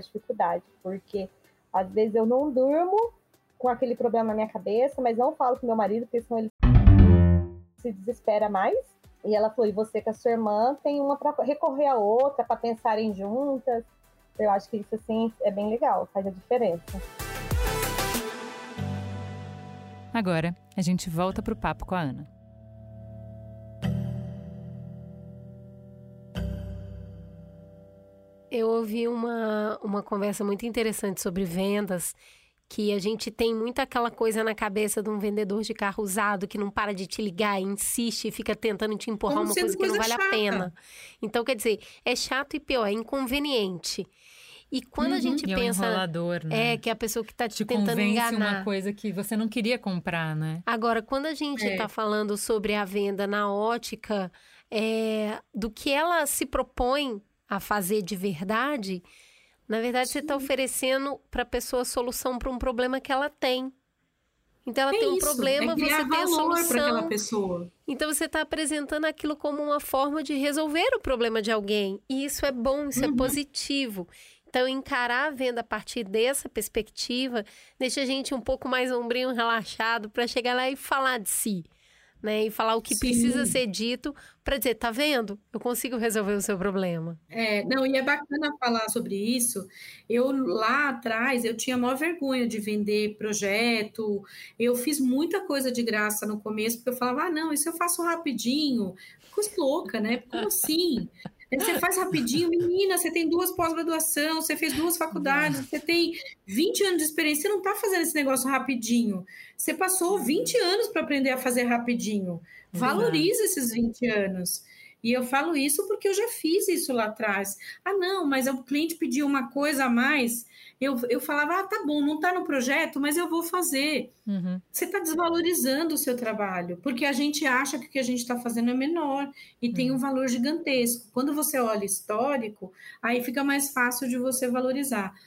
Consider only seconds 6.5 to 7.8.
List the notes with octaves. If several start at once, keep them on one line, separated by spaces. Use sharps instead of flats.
B2
G2
G2
F2